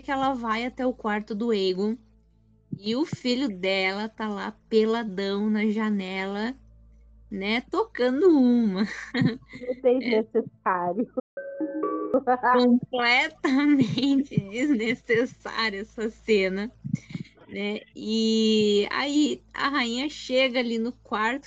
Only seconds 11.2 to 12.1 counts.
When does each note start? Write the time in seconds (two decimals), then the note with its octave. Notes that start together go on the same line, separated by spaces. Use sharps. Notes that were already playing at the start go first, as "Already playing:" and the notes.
11.37 C#5
11.60 D#4
11.83 G#4 B4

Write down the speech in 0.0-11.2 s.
que ela vai até o quarto do Egon e o filho dela tá lá peladão na janela, né, tocando uma. Desnecessário.